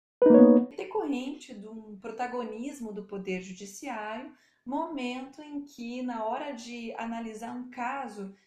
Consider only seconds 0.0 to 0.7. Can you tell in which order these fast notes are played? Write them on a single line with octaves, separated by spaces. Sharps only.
B4 D#4 A#3 C#5 B3